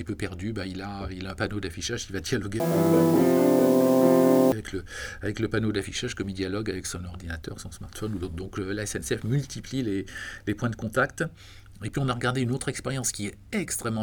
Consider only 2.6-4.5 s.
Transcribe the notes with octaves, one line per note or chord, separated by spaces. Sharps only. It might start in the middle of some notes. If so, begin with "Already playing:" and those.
Already playing: E3 F3 B3 E4
G2
B3
C3 F3
D4
B3
G4
F3
D4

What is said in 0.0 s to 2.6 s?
peu perdu, bah, il, a, un panneau d'affichage, il va dialoguer